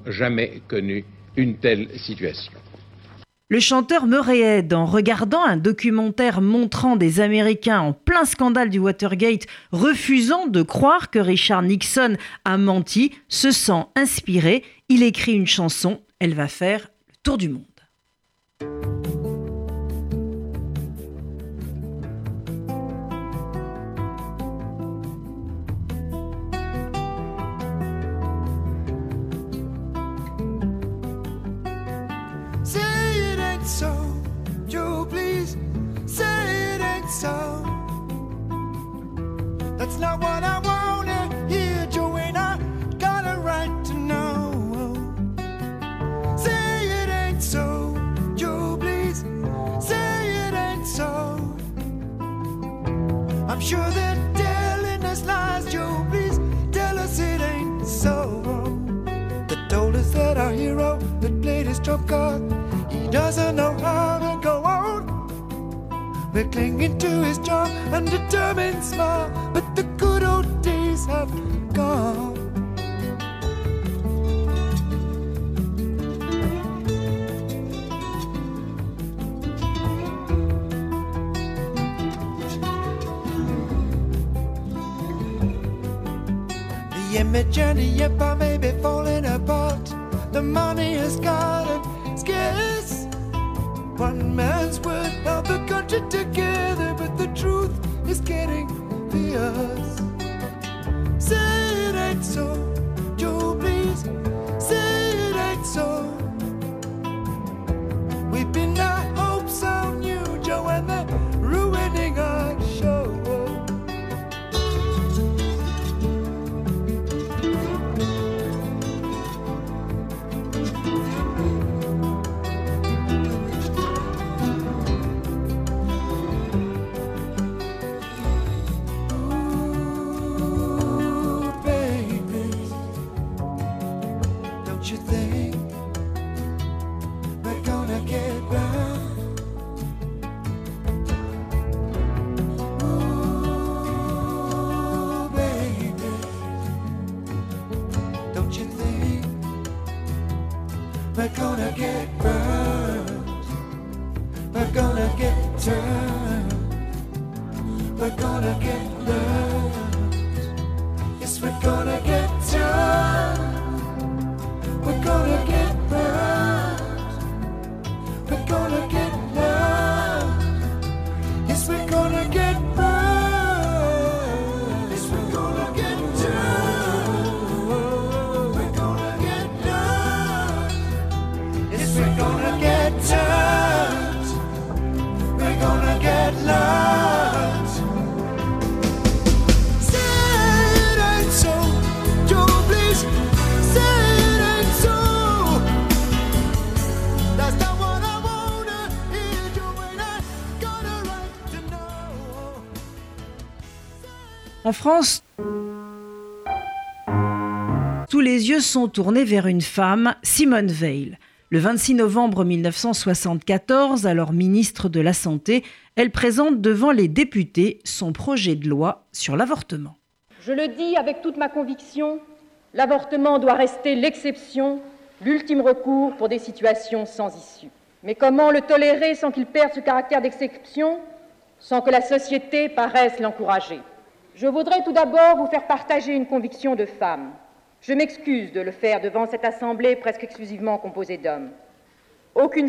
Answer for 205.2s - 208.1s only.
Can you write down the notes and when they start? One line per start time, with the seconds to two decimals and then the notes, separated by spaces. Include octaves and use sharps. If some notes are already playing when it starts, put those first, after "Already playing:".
205.38 G#3
206.46 G5
207.07 G#2
207.69 C#2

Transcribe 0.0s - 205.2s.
jamais connu une telle situation. Le chanteur Murray Head, en regardant un documentaire montrant des Américains en plein scandale du Watergate refusant de croire que Richard Nixon a menti, se sent inspiré. Il écrit une chanson. Elle va faire le tour du monde. So, Joe, please. Say it ain't so. That's not what I wanna hear, Joe, and I got a right to know. Say it ain't so, Joe, please. Say it ain't so. I'm sure they're Clinging to his charm and determined smile, but the good old days have gone. The image and the empire may be falling apart. The money has gotten scarce. One man's word held the country together, but the truth is getting fierce. Say it ain't so, France,